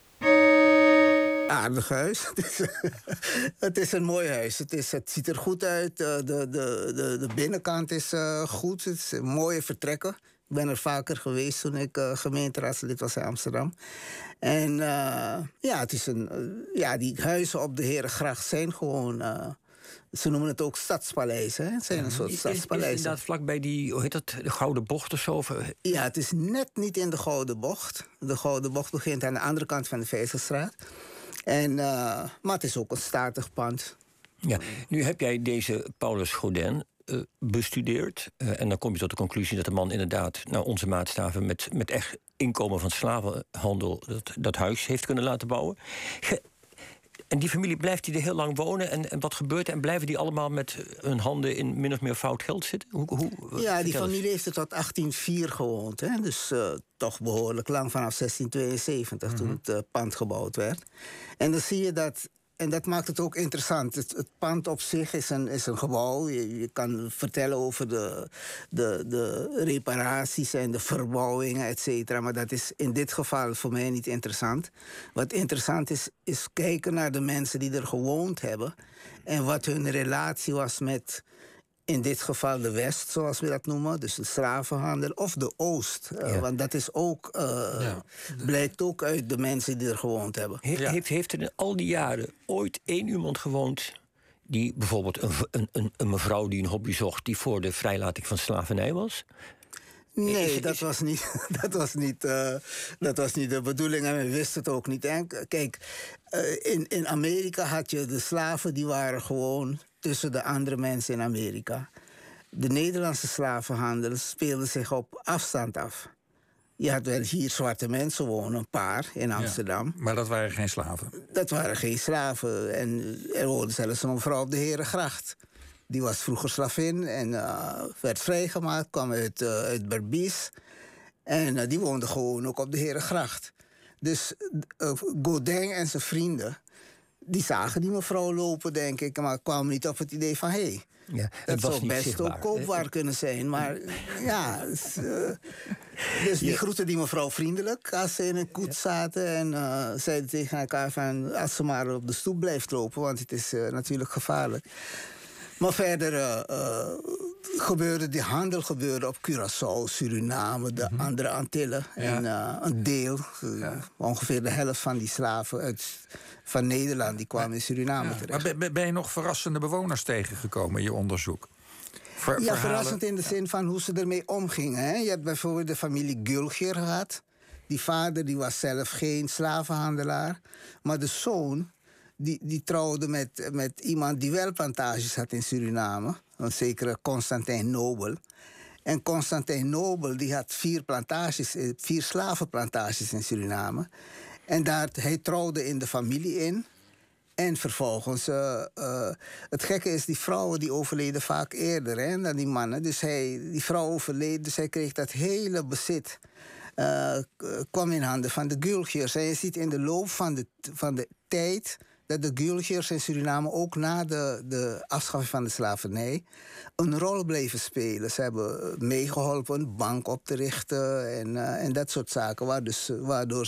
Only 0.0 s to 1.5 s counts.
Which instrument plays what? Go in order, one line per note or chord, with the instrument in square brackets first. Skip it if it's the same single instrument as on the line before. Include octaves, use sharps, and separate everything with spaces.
[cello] D#4 C#5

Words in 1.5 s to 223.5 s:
aardig huis. Het is, een mooi huis. Het, is, het ziet er goed uit. De, de, de, de binnenkant is uh, goed. Het is mooie vertrekken. Ik ben er vaker geweest toen ik gemeenteraadslid was in Amsterdam. En ja, het is een, ja, die huizen op de Herengracht zijn gewoon ze noemen het ook stadspaleizen. Hè? Het zijn een soort stadspaleizen. Is, inderdaad vlakbij die, hoe heet dat, de Gouden Bocht of zo? Ja, het is net niet in de Gouden Bocht. De Gouden Bocht begint aan de andere kant van de Vezelstraat. En, uh, maar het is ook een statig pand. Ja, nu heb jij deze Paulus Godin uh, bestudeerd. Uh, en dan kom je tot de conclusie dat de man inderdaad... naar onze maatstaven met, met echt inkomen van slavenhandel... dat, dat huis heeft kunnen laten bouwen. En die familie blijft die er heel lang wonen? En, en wat gebeurt er? En blijven die allemaal met hun handen in min of meer fout geld zitten? Hoe, hoe, ja, die familie heeft er tot 1804 gewoond. Hè? Dus uh, toch behoorlijk lang, vanaf 1672, toen mhm. het uh, pand gebouwd werd. En dan zie je dat en dat maakt het ook interessant. Het, pand op zich is een, is een gebouw. Je, je, kan vertellen over de, de, de reparaties en de verbouwingen, et cetera. Maar dat is in dit geval voor mij niet interessant. Wat interessant is, is kijken naar de mensen die er gewoond hebben. En wat hun relatie was met in dit geval de West, zoals we dat noemen, dus de slavenhandel, of de Oost. Uh, want dat is ook, uh, blijkt ook uit de mensen die er gewoond hebben. heeft, heeft er in al die jaren ooit één iemand gewoond die bijvoorbeeld een, een, een, mevrouw die een hobby zocht, die voor de vrijlating van slavernij was? Nee, dat, was niet, dat, was niet, uh, dat was niet de bedoeling en we wisten het ook niet. En kijk, uh, in, in Amerika had je de slaven, die waren gewoon tussen de andere mensen in Amerika. De Nederlandse slavenhandel speelde zich op afstand af. Je had wel hier zwarte mensen wonen, een paar in Amsterdam. maar dat waren geen slaven? Dat waren geen slaven. En er woonde zelfs een vrouw op de Herengracht. Die was vroeger slavin en uh, werd vrijgemaakt, kwam uit, uh, uit Berbice. En uh, die woonde gewoon ook op de Herengracht. Dus Godin en zijn vrienden die zagen die mevrouw lopen, denk ik, maar kwamen niet op het idee van hé, hey, ja, dat zou best zichtbaar, ook koopbaar kunnen zijn. Maar ja, dus, uh, dus die ja. groeten die mevrouw vriendelijk als ze in een koets zaten en uh, zeiden tegen elkaar van als ze maar op de stoep blijft lopen, want het is uh, natuurlijk gevaarlijk. Maar verder gebeurde, die handel gebeurde op Curaçao, Suriname, de mm -hmm. andere Antillen. Ja. En uh, een deel, ja. ongeveer de helft van die slaven uit, van Nederland, die kwamen in Suriname terecht. Maar ben, ben je nog verrassende bewoners tegengekomen in je onderzoek? Ver, ja, verrassend in de zin van hoe ze ermee omgingen. Hè? Je hebt bijvoorbeeld de familie Gulgier gehad. Die vader die was zelf geen slavenhandelaar. Maar de zoon die, die trouwde met, met iemand die wel plantages had in Suriname. Een zekere Constantijn Nobel. En Constantijn Nobel die had vier, plantages, eh, vier slavenplantages in Suriname. En daar, hij trouwde in de familie in. En vervolgens, uh, uh, het gekke is, die vrouwen die overleden vaak eerder hè, dan die mannen. Dus hij, die vrouw overleed, dus hij kreeg dat hele bezit. Uh, kwam in handen van de Gulgiers. En je ziet in de loop van de, van de tijd dat de Gulgers in Suriname ook na de, de afschaffing van de slavernij een rol bleven spelen. Ze hebben meegeholpen een bank op te richten en, uh, en dat soort zaken, waar dus, waardoor